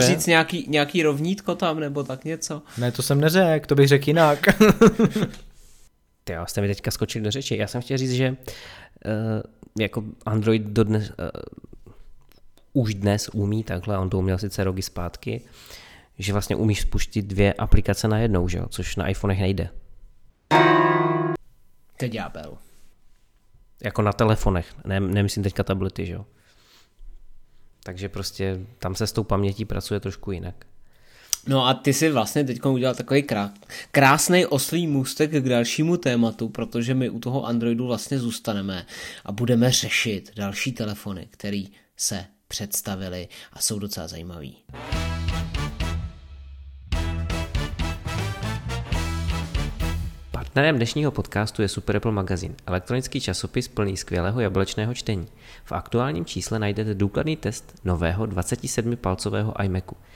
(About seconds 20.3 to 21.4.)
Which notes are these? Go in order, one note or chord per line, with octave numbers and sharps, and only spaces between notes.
D#3 F3 E4 F#4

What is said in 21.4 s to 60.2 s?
To ďábel. Jako na telefonech, ne, nemyslím teďka tablety, že jo. Takže prostě tam se s tou pamětí pracuje trošku jinak. No a ty si vlastně teď udělal takový krásný oslý můstek k dalšímu tématu, protože my u toho Androidu vlastně zůstaneme a budeme řešit další telefony, který se představili a jsou docela zajímavý. Partnerem dnešního podcastu je Super Apple Magazine, elektronický časopis plný skvělého jablečného čtení. V aktuálním čísle najdete důkladný test nového 27-palcového iMacu.